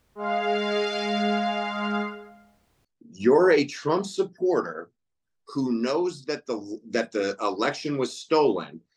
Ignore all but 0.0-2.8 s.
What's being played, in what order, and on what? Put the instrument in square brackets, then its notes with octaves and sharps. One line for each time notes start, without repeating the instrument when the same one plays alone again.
[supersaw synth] G#3 F5